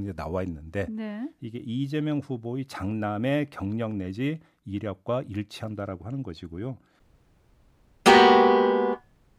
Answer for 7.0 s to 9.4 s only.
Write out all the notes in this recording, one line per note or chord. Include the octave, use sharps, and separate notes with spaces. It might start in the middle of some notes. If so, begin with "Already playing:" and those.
G#3 A#3 B3 F#4 G4